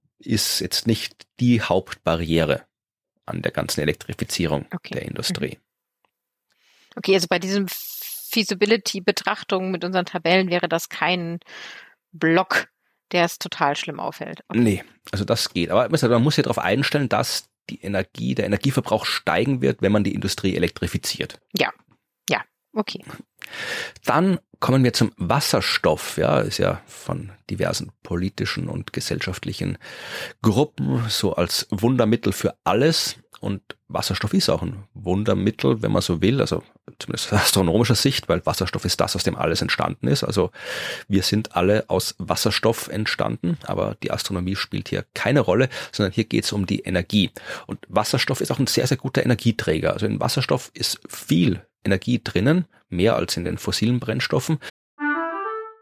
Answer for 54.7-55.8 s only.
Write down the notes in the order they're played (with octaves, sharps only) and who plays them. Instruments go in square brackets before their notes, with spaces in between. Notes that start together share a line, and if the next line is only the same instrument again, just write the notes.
[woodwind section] D4
E4
G4
A4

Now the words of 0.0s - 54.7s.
ist jetzt nicht die Hauptbarriere an der ganzen Elektrifizierung Okay. der Industrie. Okay, also bei diesem Feasibility-Betrachtung mit unseren Tabellen wäre das kein Block, der es total schlimm auffällt. Okay. Nee, also das geht. Aber man muss ja darauf einstellen, dass die Energie, der Energieverbrauch steigen wird, wenn man die Industrie elektrifiziert. Ja, ja, okay. Dann kommen wir zum Wasserstoff. Ja, ist ja von diversen politischen und gesellschaftlichen Gruppen so als Wundermittel für alles. Und Wasserstoff ist auch ein Wundermittel, wenn man so will, also zumindest aus astronomischer Sicht, weil Wasserstoff ist das, aus dem alles entstanden ist. Also wir sind alle aus Wasserstoff entstanden, aber die Astronomie spielt hier keine Rolle, sondern hier geht es um die Energie. Und Wasserstoff ist auch ein sehr, sehr guter Energieträger. Also in Wasserstoff ist viel Energie drinnen, mehr als in den fossilen Brennstoffen.